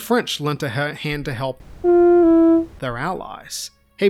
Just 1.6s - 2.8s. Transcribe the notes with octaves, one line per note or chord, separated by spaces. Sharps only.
F4
E4